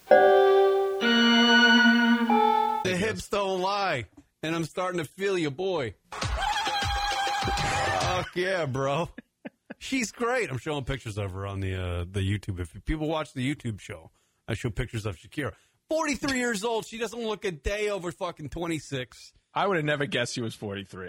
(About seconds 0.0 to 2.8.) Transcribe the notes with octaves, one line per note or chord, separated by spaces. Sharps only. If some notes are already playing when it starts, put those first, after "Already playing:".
G4 C5 D5 F#5
A#3 F#6
A4 G#5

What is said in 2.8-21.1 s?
The hips don't lie. And I'm starting to feel you, boy. Fuck yeah, bro. She's great. I'm showing pictures of her on the uh, the YouTube. If people watch the YouTube show, I show pictures of Shakira. 43 years old. She doesn't look a day over fucking 26. I would have never guessed she was 43.